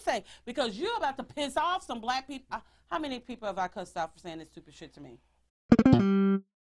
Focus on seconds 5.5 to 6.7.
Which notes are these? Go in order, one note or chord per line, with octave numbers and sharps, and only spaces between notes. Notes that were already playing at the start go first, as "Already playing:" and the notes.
A#3
A3
C4
A#2
G3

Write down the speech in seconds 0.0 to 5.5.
say because you're about to piss off some black people. Uh, How many people have I cussed out for saying this stupid shit to me?